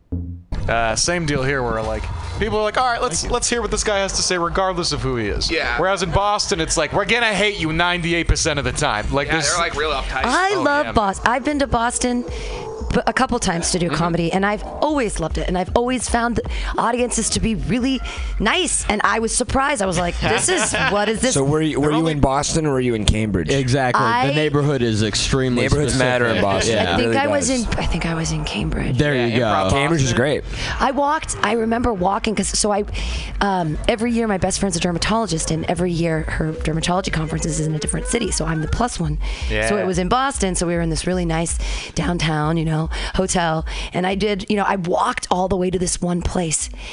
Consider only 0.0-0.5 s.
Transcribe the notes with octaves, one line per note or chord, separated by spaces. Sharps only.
F2